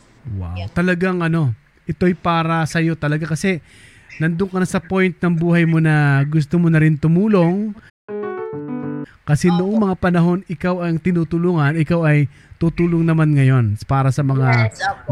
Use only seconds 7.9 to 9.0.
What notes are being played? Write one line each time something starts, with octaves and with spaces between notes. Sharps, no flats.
G#3
F#4
A4
D3
B3
D3